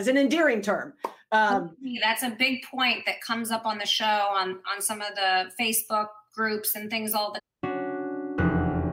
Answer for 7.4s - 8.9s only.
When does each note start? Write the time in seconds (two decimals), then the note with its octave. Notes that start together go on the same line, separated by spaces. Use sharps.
7.63 C#4 D4 F#4
8.38 F1 E2 F#6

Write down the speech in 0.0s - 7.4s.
is an endearing term. Um, That's a big point that comes up on the show on on some of the Facebook groups and things all the